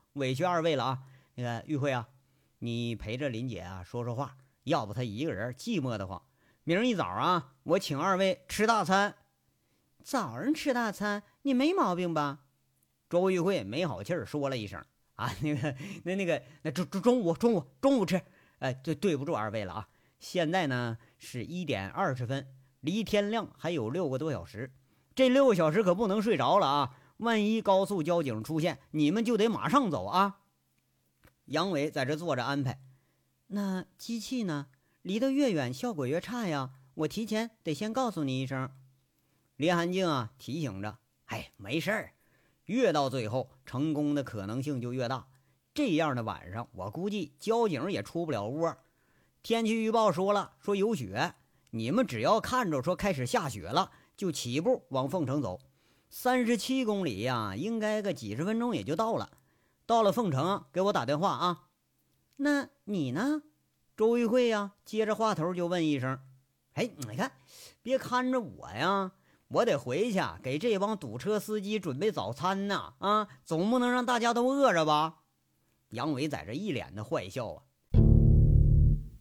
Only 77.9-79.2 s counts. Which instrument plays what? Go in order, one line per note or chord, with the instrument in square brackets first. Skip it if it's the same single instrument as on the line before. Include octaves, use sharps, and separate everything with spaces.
[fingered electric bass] D#1 A1 D2 A2